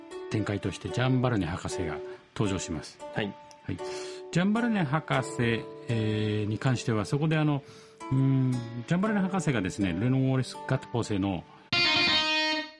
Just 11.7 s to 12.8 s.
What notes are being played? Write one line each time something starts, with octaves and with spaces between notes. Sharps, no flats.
F4
D#4
F4
D#4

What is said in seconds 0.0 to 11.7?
展開としてジャンバルネ博士が登場します。はい、はい、ジャンバルネ博士、えー、に関してはそこであのうん。ジャンバルネ博士がですねレノモーリス・ガト法生の